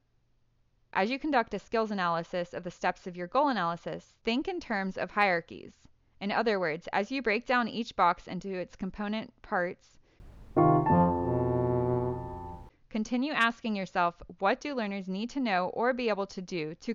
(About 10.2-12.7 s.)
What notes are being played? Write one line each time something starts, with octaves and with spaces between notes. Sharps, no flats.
C3 D#3 F4 C#6
F2 F3 A5
B2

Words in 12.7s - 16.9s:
continue asking yourself what do learners need to know or be able to do to